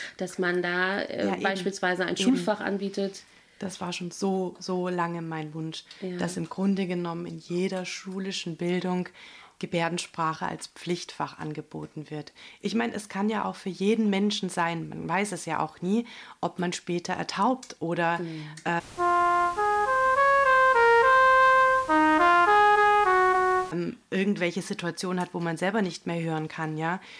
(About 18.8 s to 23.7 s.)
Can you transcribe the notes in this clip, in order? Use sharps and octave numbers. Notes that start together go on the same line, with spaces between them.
F4
G#4
C5
C#5
C5
A#4
C5
D#4
F4
G#4
G#4
F#4
F#4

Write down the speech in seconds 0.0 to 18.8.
dass man da äh, ja, beispielsweise ein eben. Schulfach anbietet das war schon so, so lange mein Wunsch, ja. dass im Grunde genommen in jeder schulischen Bildung Gebärdensprache als Pflichtfach angeboten wird. Ich meine, es kann ja auch für jeden Menschen sein, man weiß es ja auch nie, ob man später ertaubt oder ja.